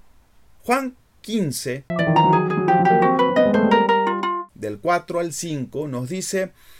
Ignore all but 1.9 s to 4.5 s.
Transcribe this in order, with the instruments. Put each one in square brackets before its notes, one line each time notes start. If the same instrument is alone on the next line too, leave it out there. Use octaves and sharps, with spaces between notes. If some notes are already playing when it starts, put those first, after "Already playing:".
Already playing: [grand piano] F3 [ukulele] E5
[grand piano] E3 [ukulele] D5
[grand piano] D#3
[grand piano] F3 [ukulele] A#5
[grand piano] F#3
[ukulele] G#4
G#4
[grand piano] F#3
[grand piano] F3 [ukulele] G4
[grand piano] F#3
[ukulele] G4
[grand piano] A#3
[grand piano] C4 [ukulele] F#4
[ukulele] B4
[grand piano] C4
[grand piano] B3 [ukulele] D#5
[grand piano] G#3
[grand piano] A3 [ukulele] C5
[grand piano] G3
[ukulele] A#4
A#4
F4
F4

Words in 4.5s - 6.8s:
del 4 al 5, nos dice